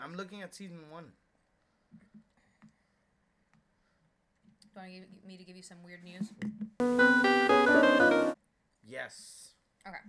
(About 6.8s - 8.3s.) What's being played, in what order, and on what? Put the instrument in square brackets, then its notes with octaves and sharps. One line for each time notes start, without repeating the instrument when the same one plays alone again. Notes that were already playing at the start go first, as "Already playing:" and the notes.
Already playing: [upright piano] B3
[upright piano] C4 [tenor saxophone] B4
[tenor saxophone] G4
[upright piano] B3 C#4 [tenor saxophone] G#4
[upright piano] D4 [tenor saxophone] B4
[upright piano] C#4 D#4
[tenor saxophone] C5
[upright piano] D#4 F4 [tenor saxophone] B4
[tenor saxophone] A#4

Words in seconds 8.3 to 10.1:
Yes. Okay.